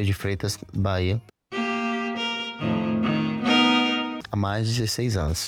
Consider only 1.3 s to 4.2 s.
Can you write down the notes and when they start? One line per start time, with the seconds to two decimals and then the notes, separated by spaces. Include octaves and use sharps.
1.52 A#3 G4
2.17 A#4
2.59 F2 A2 D#3
3.03 D#3
3.42 B3 D#4 A#4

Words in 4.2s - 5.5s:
há mais de 16 anos.